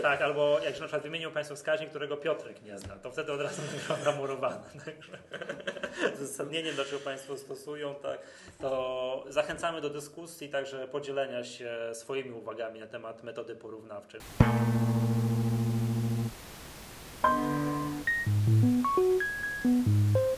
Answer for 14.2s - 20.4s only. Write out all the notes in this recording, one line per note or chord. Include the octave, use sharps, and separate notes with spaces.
A#2 A3
D3 B3 D#5 C6 G6
A#6
G#2
A2
B3
C#6
F#4
G#6
G#6
B3
G#2
C5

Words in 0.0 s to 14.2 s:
Tak, albo jak na przykład wymienił Państwo wskaźnik, którego Piotrek nie zna, to wtedy od razu wygląda murowane. Także z uzasadnieniem, dlaczego Państwo stosują, tak, to zachęcamy do dyskusji, także podzielenia się swoimi uwagami na temat metody porównawczej.